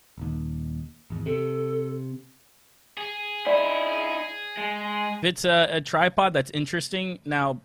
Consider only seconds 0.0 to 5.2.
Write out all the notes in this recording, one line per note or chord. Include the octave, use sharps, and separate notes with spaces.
D#1 D#2
G#1 E2
C3 A4
G#4
D#4 E4 D5
G#3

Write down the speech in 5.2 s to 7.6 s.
it's a, a, tripod that's interesting. Now,